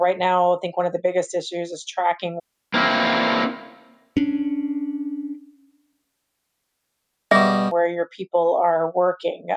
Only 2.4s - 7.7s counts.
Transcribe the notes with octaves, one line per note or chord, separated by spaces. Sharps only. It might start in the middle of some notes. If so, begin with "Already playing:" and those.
A#3 C4 E4
C#4 D4
B2 G3 G#4 E5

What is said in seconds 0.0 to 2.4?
right now, I think one of the biggest issues is tracking